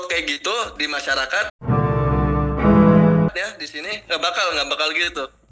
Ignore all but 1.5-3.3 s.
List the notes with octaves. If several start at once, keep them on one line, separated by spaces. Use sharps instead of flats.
C2 A#2 D3
A1 G2 E3 G#3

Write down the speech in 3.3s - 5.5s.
ya di sini nggak bakal nggak bakal gitu.